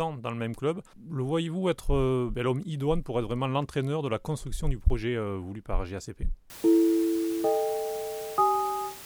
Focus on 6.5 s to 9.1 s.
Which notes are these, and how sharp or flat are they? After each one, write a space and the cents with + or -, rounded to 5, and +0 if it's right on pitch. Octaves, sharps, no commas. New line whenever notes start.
E4 +15 A4 +0
A4 +0 D#5 +0 G5 +25
G4 -25 G#5 +0 D#6 +0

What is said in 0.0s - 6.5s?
ans dans le même club. Le voyez-vous être euh, ben, l'homme idoine pour être vraiment l'entraîneur de la construction du projet euh, voulu par GACP